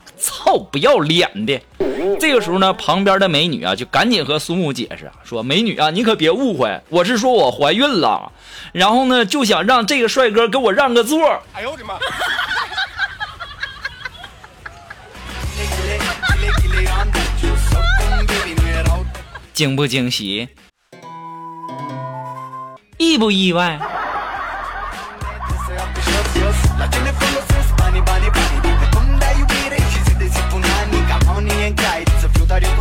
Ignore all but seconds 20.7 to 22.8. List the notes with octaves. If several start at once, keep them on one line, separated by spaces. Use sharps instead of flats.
F3
E3 B5
C3
D3
C3
A5
B5
C6
C6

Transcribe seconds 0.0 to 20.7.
操，不要脸的！这个时候呢，旁边的美女啊就赶紧和苏木解释说：“美女啊，你可别误会，我是说我怀孕了，然后呢就想让这个帅哥给我让个座。”哎呦我的妈！惊不惊喜，